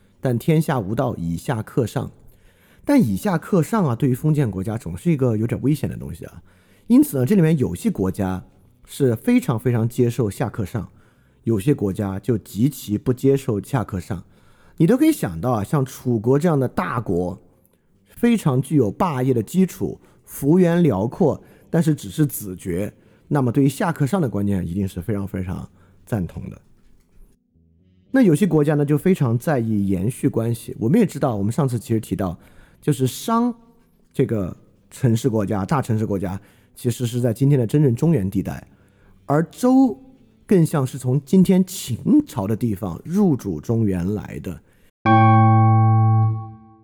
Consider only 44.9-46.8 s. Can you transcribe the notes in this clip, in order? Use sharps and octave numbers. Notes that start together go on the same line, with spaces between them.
A2 G5 C#6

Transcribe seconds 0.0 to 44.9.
但天下无道，以下克上，但以下克上啊，对于封建国家总是一个有点危险的东西啊，因此呢，这里面有些国家是非常非常接受下克上，有些国家就极其不接受下克上。你都可以想到啊，像楚国这样的大国，非常具有霸业的基础，幅员辽阔，但是只是子爵，那么对于下克上的观念，一定是非常非常赞同的。那有些国家呢，就非常在意延续关系。我们也知道，我们上次其实提到，就是商这个城市国家、大城市国家，其实是在今天的真正中原地带，而周更像是从今天秦朝的地方入主中原来的。